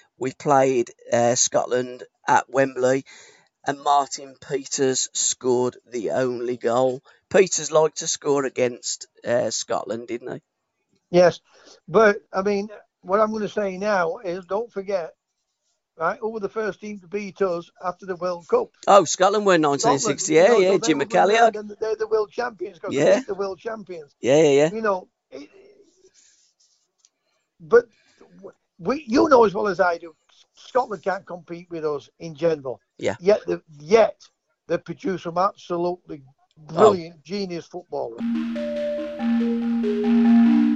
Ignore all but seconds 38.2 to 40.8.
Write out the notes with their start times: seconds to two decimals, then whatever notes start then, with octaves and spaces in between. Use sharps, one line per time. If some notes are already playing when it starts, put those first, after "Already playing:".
Already playing: A#3
38.35 D#4
38.56 D5
38.76 D5
38.98 D#4
39.19 A#3
39.40 A#4
39.62 A#3
39.83 G#4
40.04 A#3
40.25 A#3
40.46 D4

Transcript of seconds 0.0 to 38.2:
we played uh, Scotland at Wembley, and Martin Peters scored the only goal. Peters liked to score against uh, Scotland, didn't he? Yes, but I mean, what I'm going to say now is, don't forget, right? Who were the first team to beat us after the World Cup? Oh, Scotland were in 1960. Yeah, Scotland. You know, yeah, Jim were- They're, they're the world champions because Yeah. the world champions. Yeah, yeah, yeah. You know, it, but we, you know as well as I do, Scotland can't compete with us in general. Yeah. Yet, the, yet they produce some absolutely brilliant, genius footballers.